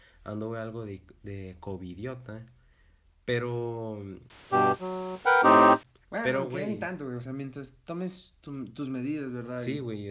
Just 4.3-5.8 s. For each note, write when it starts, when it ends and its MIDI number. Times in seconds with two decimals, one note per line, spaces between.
4.52 4.72 43
4.52 4.72 47
4.52 4.72 67
4.81 5.15 54
5.26 5.41 70
5.26 5.41 71
5.26 5.41 78
5.26 5.41 79
5.44 5.73 45
5.44 5.73 60
5.44 5.73 63
5.44 5.73 67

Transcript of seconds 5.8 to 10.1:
Bueno, pero, güey. ni tanto, güey. O sea, mientras tomes tus medidas, ¿verdad? Sí, güey.